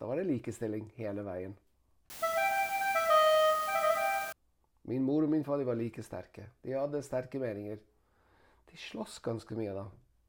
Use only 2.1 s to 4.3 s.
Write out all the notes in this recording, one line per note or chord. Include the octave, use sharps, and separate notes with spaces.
E5
G5
G5
G5
G5
E5
D#5
G5
E5
D#5
E5
G5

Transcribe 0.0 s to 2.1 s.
Da var det likestilling hele veien.